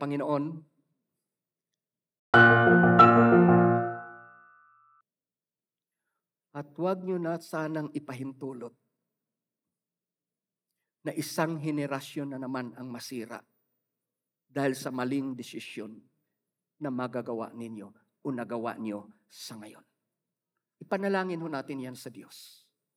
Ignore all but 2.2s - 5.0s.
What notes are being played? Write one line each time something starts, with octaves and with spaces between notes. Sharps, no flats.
A#2 F#6
A#3
F3
A#2
A#2 E6
A#3
F3
A#2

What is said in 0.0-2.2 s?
Panginoon.